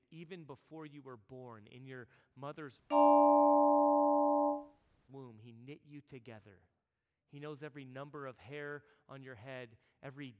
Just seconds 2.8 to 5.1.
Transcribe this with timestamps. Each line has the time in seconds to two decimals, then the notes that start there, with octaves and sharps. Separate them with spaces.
2.90 D4 D5 E5 G#5 A#5 C6